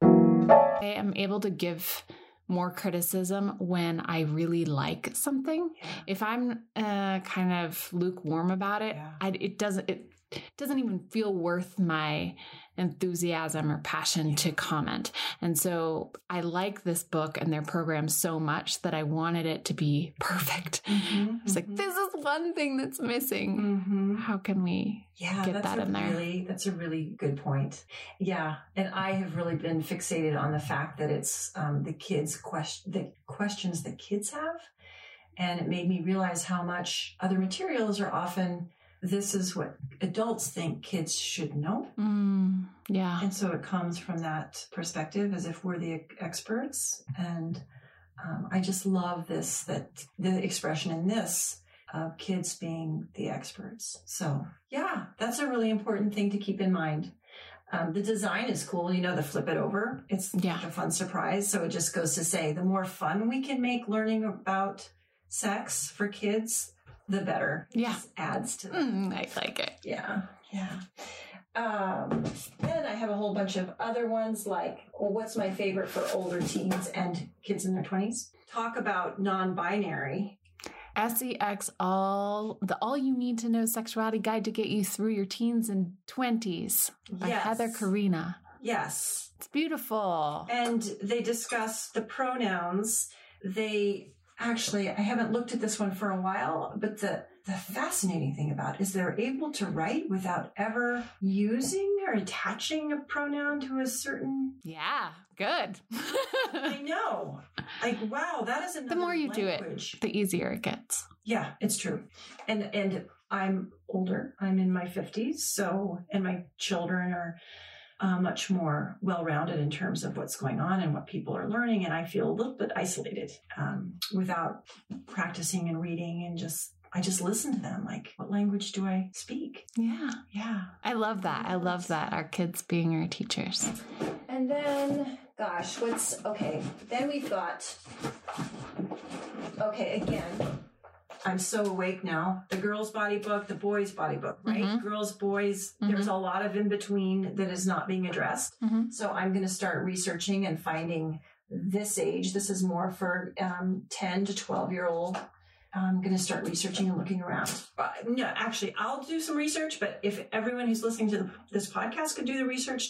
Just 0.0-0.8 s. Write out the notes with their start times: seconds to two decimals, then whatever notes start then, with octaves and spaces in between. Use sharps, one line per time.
0.02 E3 F#3 A#3
0.49 C#5 D5 E5 F5 G#5 A5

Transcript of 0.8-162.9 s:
am able to give more criticism when I really like something. Yeah. If I'm uh, kind of lukewarm about it, Yeah. I, it doesn't it doesn't even feel worth my enthusiasm or passion to comment. And so I like this book and their program so much that I wanted it to be perfect. Mhm, It's like mhm. this is one thing that's missing. Mhm. How can we? Yeah, get that in there. Really, that's a really good point. Yeah, and I have really been fixated on the fact that it's um, the kids' question, the questions that kids have, and it made me realize how much other materials are often. This is what adults think kids should know. Mm, yeah. And so it comes from that perspective as if we're the experts. And um, I just love this, that the expression in this of kids being the experts. So yeah, that's a really important thing to keep in mind. Um, the design is cool. You know, the flip it over. It's Yeah. a fun surprise. So it just goes to say the more fun we can make learning about sex for kids, the better. Yeah. just adds to Mm, I like it. yeah, yeah. Um, then I have a whole bunch of other ones like, well, what's my favorite for older teens and kids in their 20s? Talk about non binary. SEX all the all you need to know sexuality guide to get you through your teens and 20s by Yes. Heather Corinna. Yes. It's beautiful. And they discuss the pronouns. They actually, I haven't looked at this one for a while, but the, the fascinating thing about it is they're able to write without ever using or attaching a pronoun to a certain Yeah, good. I know. Like, wow, that is another the more you do it, the easier it gets. Yeah, it's true. And and I'm older. I'm in my 50s, so and my children are uh, much more well-rounded in terms of what's going on and what people are learning, and I feel a little bit isolated um, without practicing and reading and just. I just listen to them. Like, what language do I speak? Yeah. Yeah. I love that. I love that. Our kids being our teachers. And then, gosh, what's okay? Then we've got, okay, again, I'm so awake now. The girls' body book, the boys' body book, right? Mhm. Girls, boys, there's a lot of in between that is not being addressed. Mhm. So I'm going to start researching and finding this age. This is more for um, 10 to 12 year old. I'm going to start researching and looking around. Uh, no, actually, I'll do some research, but if everyone who's listening to the, this podcast could do the research